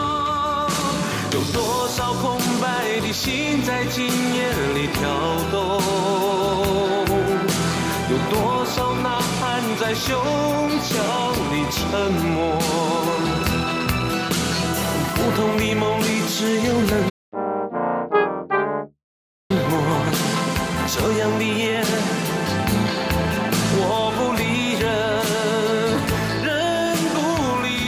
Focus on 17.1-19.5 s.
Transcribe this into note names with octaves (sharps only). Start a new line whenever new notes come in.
G#2 G3 A#3
F2 D3 F3 A#3
F2 D#3 G3 G#4
D2 D3 G#3 G4